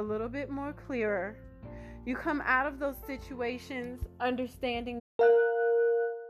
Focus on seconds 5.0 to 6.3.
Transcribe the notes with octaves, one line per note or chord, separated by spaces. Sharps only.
A#4 F5 F#6